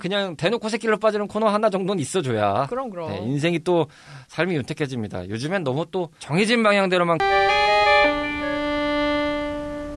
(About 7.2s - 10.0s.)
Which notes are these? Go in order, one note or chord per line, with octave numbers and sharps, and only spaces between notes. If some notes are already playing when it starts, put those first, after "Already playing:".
Already playing: G4
D5
G#4 D5
D#5
D5
D4
D5
C#5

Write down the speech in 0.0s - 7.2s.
그냥 대놓고 새끼로 빠지는 코너 하나 정도는 있어줘야 그럼 그럼. 네, 인생이 또 삶이 윤택해집니다. 요즘엔 너무 또 정해진 방향대로만